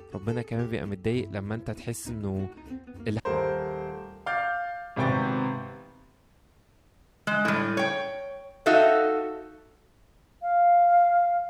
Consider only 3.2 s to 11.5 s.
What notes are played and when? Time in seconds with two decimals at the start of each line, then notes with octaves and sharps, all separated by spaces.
3.25 D#1 A3 A#4 C5
4.26 F5 D6 F6 G6 A6
4.96 G#1 C3 B3 G5 C#6 A6
7.27 G#3
7.45 A2 G3
7.77 C#5 G5
8.66 D#4 F#4 A4 E5 F5
10.42 F5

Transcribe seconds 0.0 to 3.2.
ربنا كمان بيبقى متضايق لما انت تحس انه اللي